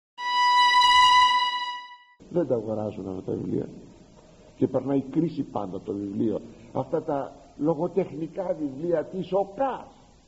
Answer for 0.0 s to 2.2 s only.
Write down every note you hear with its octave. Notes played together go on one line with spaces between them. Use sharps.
B5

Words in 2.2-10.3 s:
Δεν τα αγοράζουν αυτά τα βιβλία. Και περνάει κρίση πάντα το βιβλίο. Αυτά τα λογοτεχνικά βιβλία της ΟΚΑΣ